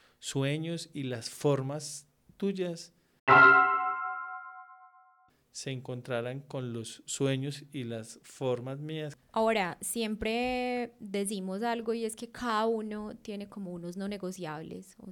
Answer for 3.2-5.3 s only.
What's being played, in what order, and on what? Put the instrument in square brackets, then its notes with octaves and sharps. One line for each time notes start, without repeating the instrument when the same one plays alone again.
[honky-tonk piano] F#5 C6 E6 F6 B6 E7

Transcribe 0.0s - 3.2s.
sueños y las formas tuyas